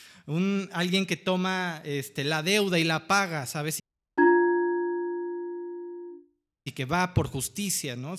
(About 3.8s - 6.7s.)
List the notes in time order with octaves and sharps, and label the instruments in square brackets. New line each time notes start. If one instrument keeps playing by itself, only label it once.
[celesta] D4 F4 A#5 G#6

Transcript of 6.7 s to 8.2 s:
Y que va por justicia, ¿no?